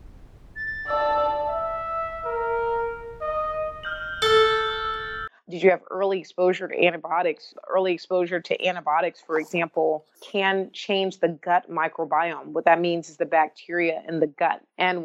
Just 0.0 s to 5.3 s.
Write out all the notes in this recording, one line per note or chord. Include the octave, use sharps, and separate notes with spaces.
A6
D5 A5 E6
E5
A#4
D#5
F6 G6 F#7
A4 E6 A6
E6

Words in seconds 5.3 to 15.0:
Did you have early exposure to antibiotics? Early exposure to antibiotics, for example, can change the gut microbiome. What that means is the bacteria in the gut. And